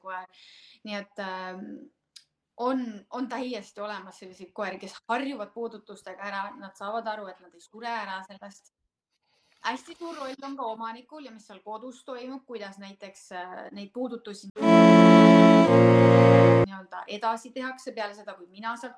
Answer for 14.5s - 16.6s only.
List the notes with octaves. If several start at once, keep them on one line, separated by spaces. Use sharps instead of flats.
F3 A3 C#4 E4
A#2 F3 A#3 C#4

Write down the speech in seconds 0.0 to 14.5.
koer. nii et äh, on, on täiesti olemas selliseid koeri, kes harjuvad puudutustega ära, nad saavad aru, et nad ei sure ära sellest hästi suur roll on ka omanikul ja mis seal kodus toimub, kuidas näiteks äh, neid puudutusi